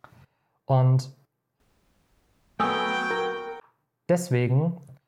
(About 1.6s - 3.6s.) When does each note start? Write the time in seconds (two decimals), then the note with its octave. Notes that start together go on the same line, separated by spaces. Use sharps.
2.60 F#3 A3 B3 G5 G#5 D#6 E6
3.11 A#4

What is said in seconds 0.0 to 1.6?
Und